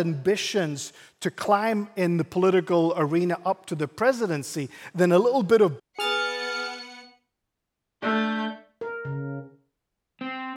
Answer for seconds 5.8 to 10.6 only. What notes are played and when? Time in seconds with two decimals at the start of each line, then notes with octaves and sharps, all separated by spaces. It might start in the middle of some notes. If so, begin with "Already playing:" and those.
5.99 B3 G#4 F#5 F6 A6 C#7
8.03 A3 D4 A4 G6
8.81 A#4
9.05 C#3
10.21 C4